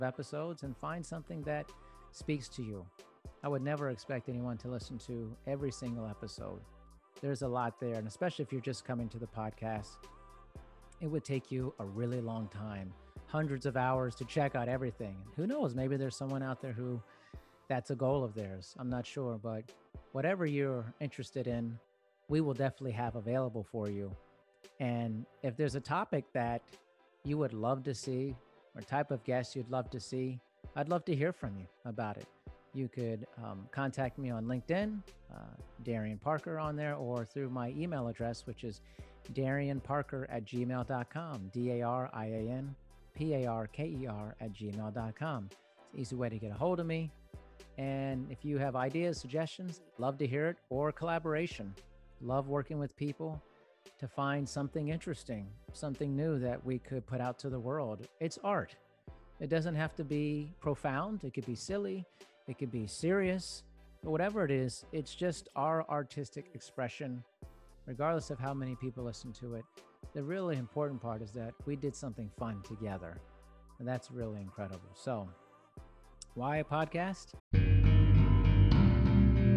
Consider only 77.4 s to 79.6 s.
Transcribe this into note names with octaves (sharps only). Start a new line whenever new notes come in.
G1 F#2 D#3
G1 F#2 D#3
G1 F#2 D#3
G1 F#2 D#3
C2 A#2 G3
C2 A#2 G3
A#2 G3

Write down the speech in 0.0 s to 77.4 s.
episodes and find something that speaks to you. I would never expect anyone to listen to every single episode. There's a lot there, and especially if you're just coming to the podcast, it would take you a really long time, hundreds of hours to check out everything. Who knows? Maybe there's someone out there who that's a goal of theirs. I'm not sure, but whatever you're interested in, we will definitely have available for you. And if there's a topic that you would love to see or type of guest you'd love to see, I'd love to hear from you about it. You could um, contact me on LinkedIn, uh, Darian Parker on there, or through my email address, which is darianparker at gmail.com, D A R I A N P A R K E R at gmail.com. It's an easy way to get a hold of me. And if you have ideas, suggestions, love to hear it, or collaboration. Love working with people to find something interesting, something new that we could put out to the world. It's art. It doesn't have to be profound, it could be silly, it could be serious, but whatever it is, it's just our artistic expression, regardless of how many people listen to it. The really important part is that we did something fun together, and that's really incredible. So, why a podcast